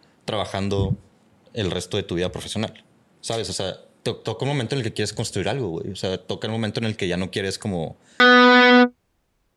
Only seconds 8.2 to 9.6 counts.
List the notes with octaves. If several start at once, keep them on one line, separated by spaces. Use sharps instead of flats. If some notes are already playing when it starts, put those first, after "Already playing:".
Already playing: B3